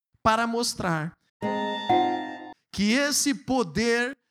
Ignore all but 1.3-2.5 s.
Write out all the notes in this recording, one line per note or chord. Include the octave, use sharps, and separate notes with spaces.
G#3 C4 A5 A#5
C4 D#4 F4 F#5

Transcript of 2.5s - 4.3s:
que esse poder